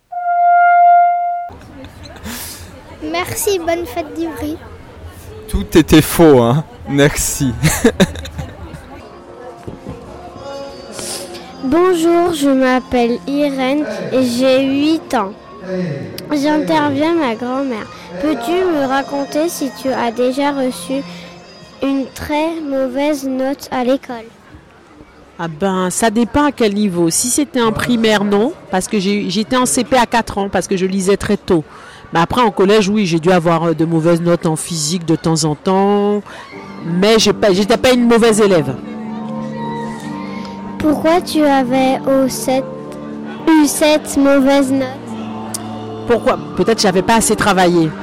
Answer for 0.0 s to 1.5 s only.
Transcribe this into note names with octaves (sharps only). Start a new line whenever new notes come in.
F5